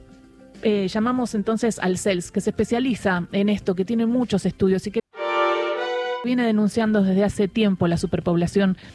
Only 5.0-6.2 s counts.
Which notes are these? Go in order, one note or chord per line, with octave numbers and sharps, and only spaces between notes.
F4 G4 A4 A#4 D5
B4 F#5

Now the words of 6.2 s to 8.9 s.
viene denunciando desde hace tiempo la superpoblación